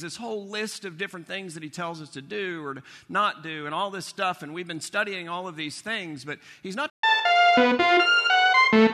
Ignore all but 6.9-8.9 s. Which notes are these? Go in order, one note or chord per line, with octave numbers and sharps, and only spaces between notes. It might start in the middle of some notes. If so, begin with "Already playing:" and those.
A5
F5
B3
F4
F6
F#5
C6
A3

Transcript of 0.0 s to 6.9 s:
this whole list of different things that he tells us to do or to not do, and all this stuff. And we've been studying all of these things, but he's not